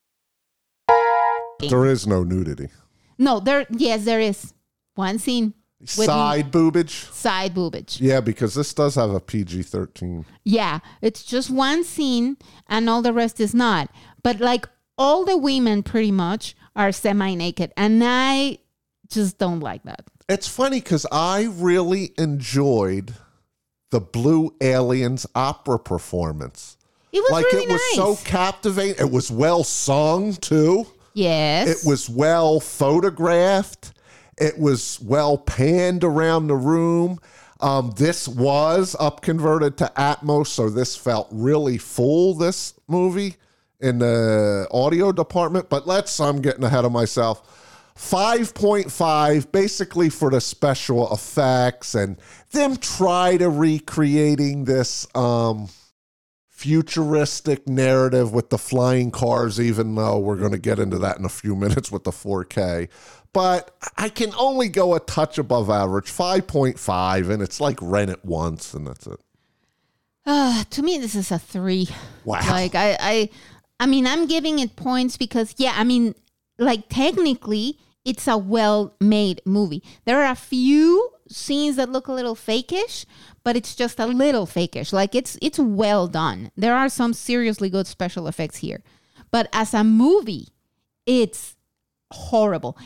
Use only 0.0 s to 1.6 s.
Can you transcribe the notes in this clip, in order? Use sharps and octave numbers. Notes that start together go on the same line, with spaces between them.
A#4 F5 G#5 A#5 B5